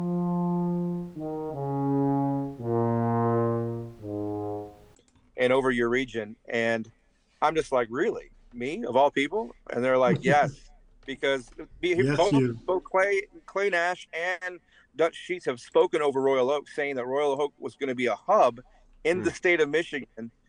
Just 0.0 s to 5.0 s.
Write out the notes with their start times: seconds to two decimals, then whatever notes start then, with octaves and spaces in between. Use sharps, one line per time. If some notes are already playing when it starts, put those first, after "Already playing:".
Already playing: F3
1.17 D#3
1.53 C#3
2.59 A#2
4.01 G#2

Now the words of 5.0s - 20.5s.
and over your region. And I'm just like, really? Me, of all people? And they're like, yes. Because be, Yes, both, both Clay, Clay Nash and Dutch Sheets have spoken over Royal Oak, saying that Royal Oak was going to be a hub in the state of Michigan